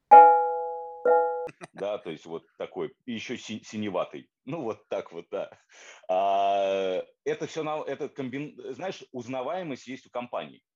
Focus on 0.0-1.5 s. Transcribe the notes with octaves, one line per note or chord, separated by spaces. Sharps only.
B4 E5 G#5
B4 E5 G#5